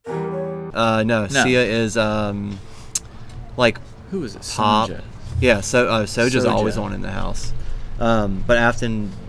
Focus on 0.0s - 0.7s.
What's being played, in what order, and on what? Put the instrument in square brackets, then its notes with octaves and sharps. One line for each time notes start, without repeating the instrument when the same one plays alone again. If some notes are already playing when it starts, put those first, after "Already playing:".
[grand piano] E2 E3 G3 [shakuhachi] A#4
[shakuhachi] C#5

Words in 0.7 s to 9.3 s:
Uh, no, No. Sia is um, like Who is it? pop. Soja. Yeah. So uh, Soja's Soja. always on in the house, um, but Afton